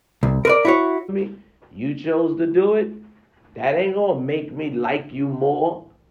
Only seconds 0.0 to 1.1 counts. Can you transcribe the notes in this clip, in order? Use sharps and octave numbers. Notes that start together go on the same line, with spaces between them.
C2
A#4 B4 D5
E4 F#4 C#5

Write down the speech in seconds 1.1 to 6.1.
me. You chose to do it. That ain't gonna make me like you more.